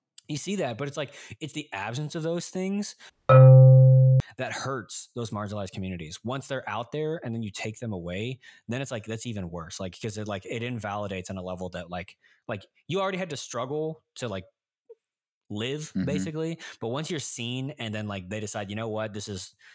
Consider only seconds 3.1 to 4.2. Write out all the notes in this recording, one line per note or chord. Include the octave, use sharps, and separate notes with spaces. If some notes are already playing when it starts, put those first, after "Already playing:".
C3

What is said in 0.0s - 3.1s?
You see that, but it's like it's the absence of those things